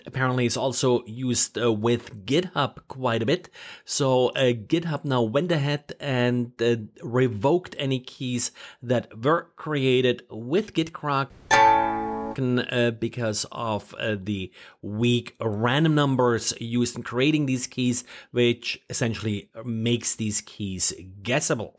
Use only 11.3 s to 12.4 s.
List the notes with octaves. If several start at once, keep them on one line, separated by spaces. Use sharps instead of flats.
A2 C#4 G5 A5